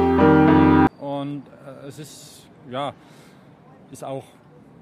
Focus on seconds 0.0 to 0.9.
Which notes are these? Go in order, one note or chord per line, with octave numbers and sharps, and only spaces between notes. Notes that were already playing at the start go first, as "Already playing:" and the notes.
Already playing: F2 G4
D#3 G3
F2